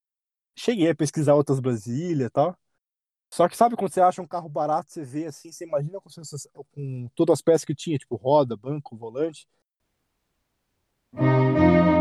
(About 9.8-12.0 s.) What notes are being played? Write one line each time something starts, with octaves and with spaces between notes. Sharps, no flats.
C3 D#4
F2 F3 D#4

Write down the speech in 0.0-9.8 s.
Cheguei a pesquisar outras Brasília, tal. Só que sabe quando você acha um carro barato, você vê assim, você imagina com com todas as peças que tinha, tipo roda, banco, volante,